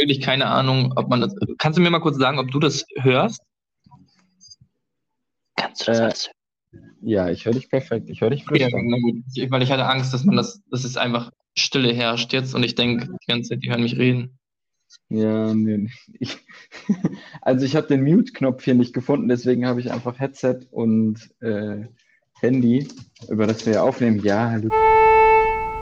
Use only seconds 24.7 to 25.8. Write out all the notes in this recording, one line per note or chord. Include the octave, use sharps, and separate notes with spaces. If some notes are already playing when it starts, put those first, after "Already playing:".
A4